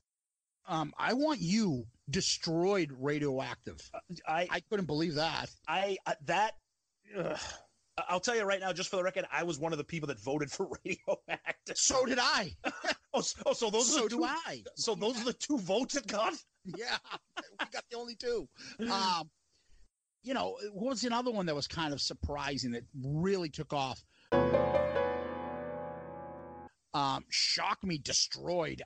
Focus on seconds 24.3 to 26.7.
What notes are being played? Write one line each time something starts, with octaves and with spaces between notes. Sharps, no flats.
E2 C3 F3 A3 B4 C#5
C5 D5
C5 D5
B4 C#5